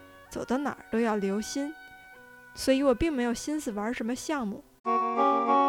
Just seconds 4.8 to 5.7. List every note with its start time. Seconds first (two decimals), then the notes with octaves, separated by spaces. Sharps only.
4.86 A#3 F#4
5.00 A#3
5.16 C#4 G4
5.31 A#3
5.47 C#4 F#4